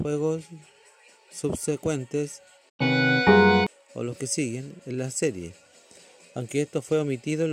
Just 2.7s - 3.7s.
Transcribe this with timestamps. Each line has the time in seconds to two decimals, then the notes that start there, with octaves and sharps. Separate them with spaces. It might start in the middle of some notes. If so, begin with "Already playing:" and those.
2.81 C3 D#3 C#4 B4 F#5 F#6
3.27 F#2 G3 A#3 F4 G#4 A#5